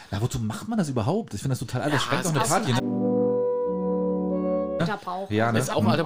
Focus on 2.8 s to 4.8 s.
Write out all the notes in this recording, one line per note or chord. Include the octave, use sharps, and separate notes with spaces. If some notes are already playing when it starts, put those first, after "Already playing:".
Already playing: A#2 G3 B3 D4
B4
D2 D3 F#3
C#5